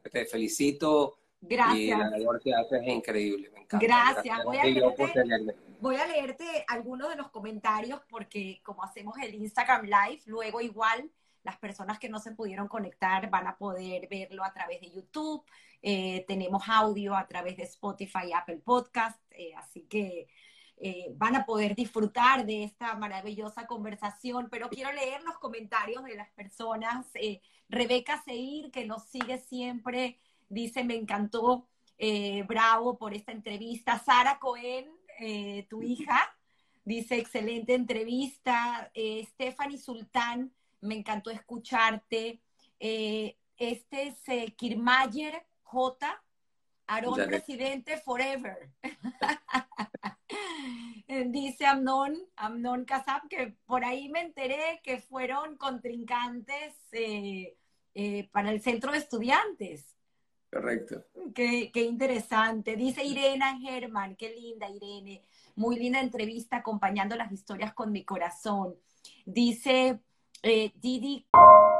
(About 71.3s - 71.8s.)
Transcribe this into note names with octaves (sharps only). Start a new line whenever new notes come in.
D#5 F5 C6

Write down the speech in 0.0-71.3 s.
que te felicito. Gracias. Y la labor que haces es increíble, me encanta. Gracias. Voy a, leerte, voy a leerte algunos de los comentarios porque como hacemos el Instagram Live, luego igual las personas que no se pudieron conectar van a poder verlo a través de YouTube. Eh, tenemos audio a través de Spotify y Apple Podcast, eh, así que eh, van a poder disfrutar de esta maravillosa conversación, pero quiero leer los comentarios de las personas. Rebeca Seir, que nos sigue siempre, dice, me encantó, bravo por esta entrevista. Sara Cohen, tu hija, dice, excelente entrevista. Stephanie Sultán, me encantó escucharte. Eh, este es eh, Kirmayer J. Aarón Presidente Forever. Dice Amnon, Amnon Kazab, que por ahí me enteré que fueron contrincantes eh, para el centro de estudiantes. Correcto. Qué, qué, interesante. Dice Irena Germán, qué linda Irene. Muy linda entrevista acompañando las historias con mi corazón. Dice eh, Didi